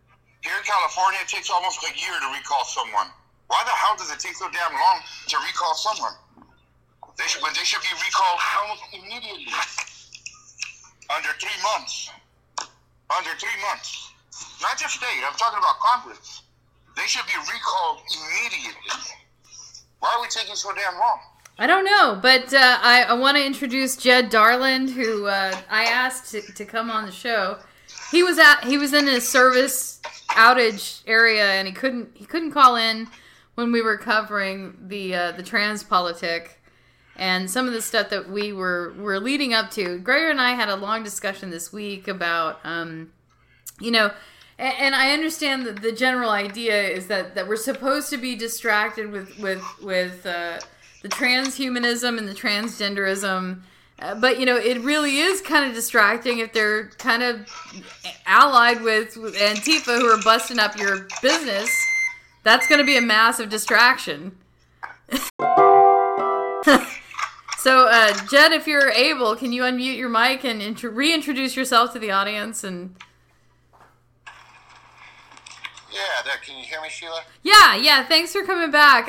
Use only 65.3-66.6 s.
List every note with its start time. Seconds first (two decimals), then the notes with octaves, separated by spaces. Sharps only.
65.39 C5 F5 F#5
65.57 G4 B4 F5 D6
66.17 E5 B5